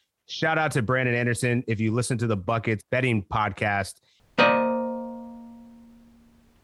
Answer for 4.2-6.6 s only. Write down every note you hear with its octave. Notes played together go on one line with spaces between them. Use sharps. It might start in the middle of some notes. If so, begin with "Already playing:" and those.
A#3 C5 D5 D#5